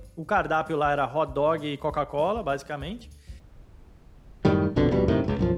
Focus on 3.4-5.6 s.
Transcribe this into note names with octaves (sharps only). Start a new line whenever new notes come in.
F#2 A2 D#3 G3
A#1 F2 B2 D3
D#1 A#1 B2 G3
F#2 A2 C3 D#3
F#1 C#2
B1 F#2 F3